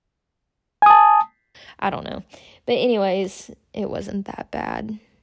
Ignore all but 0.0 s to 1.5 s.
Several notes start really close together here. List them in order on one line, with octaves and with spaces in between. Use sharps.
G#5 D#6 A5